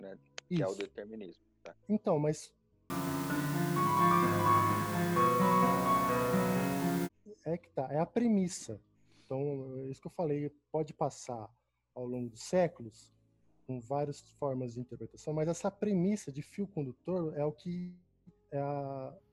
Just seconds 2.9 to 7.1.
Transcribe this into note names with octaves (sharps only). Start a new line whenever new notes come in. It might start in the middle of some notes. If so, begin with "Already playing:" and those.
Already playing: F#2 D3 F3 D6
F#2
D3
F3
G#2 C#6
B5
F3 C#6
D6
G#1
B5
G#1 C#6
G#2
F3
B2 C#6
F#3 B5
C#6
C#2
A3 C#6
B2
F#3
C#3
F3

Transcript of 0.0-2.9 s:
né? Que Isso. é o determinismo. Tá? Então, mas